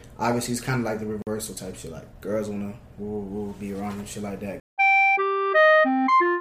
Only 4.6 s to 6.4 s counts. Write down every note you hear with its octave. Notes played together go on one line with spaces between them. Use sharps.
G5
G4
D#5
C4
C6
F4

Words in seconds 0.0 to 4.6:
Obviously, it's kind of like the reversal type shit. Like girls wanna woo, woo, be around him, shit like that.